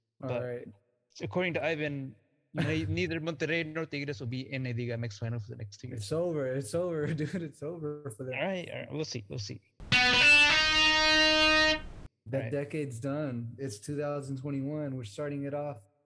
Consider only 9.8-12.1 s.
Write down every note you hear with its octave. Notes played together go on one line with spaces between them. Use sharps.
B3
B3
D4
D#4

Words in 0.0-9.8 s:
All But- right. According to Ivan, neither Monterrey nor Tigres will be in a Liga MX final for the next two years. It's over. It's over, dude. It's over for All them. right, all right, we'll see. We'll see.